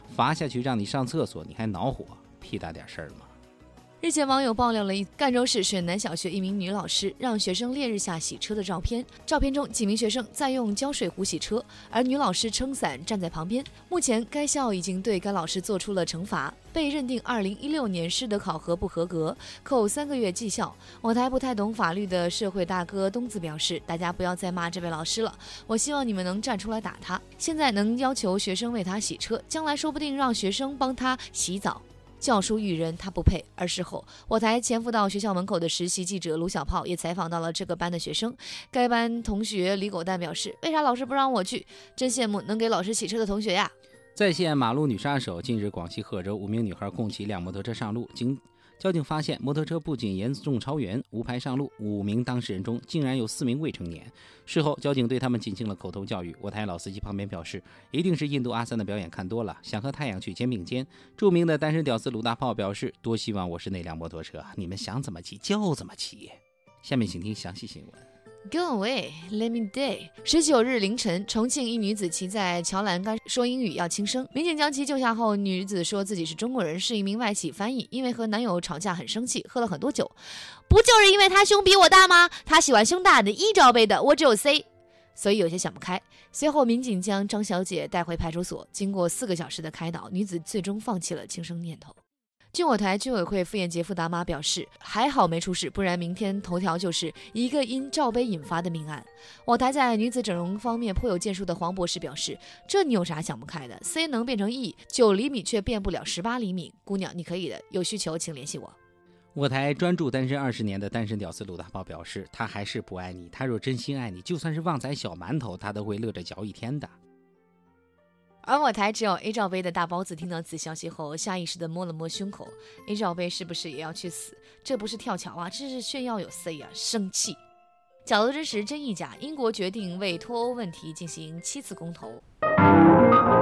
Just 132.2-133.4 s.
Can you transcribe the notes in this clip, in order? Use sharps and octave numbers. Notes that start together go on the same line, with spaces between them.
D#5
G2
E3
A#1
A#3
D#6
A#1